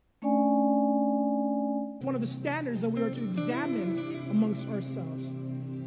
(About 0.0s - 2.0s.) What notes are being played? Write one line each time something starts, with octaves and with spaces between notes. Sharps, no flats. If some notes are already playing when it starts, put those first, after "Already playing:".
A3 C#4 D4 D5 G#5